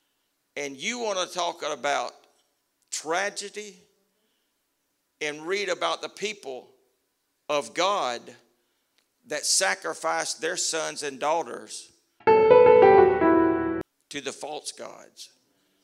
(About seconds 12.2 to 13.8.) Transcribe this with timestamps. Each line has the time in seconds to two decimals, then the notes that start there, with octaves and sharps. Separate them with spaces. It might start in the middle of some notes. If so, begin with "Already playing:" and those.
12.27 A4
12.50 B4
12.66 A4
12.82 G4
12.98 F#4
13.21 E4